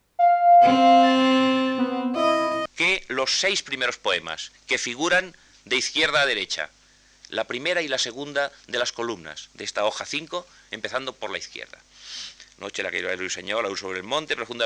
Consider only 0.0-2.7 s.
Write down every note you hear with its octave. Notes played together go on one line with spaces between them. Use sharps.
F5
C4
A6
B3
E4 D#5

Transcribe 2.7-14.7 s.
que los seis primeros poemas, que figuran de izquierda a derecha, la primera y la segunda de las columnas de esta hoja 5, empezando por la izquierda. Noche la que el ruiseñor, la luz sobre el monte, profunda